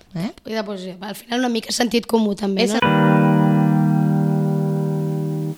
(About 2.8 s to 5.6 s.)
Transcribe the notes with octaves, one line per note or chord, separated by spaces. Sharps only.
D#3 G3 A#3 B4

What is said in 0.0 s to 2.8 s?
Eh? I doncs, al final una mica sentit comú també, és no?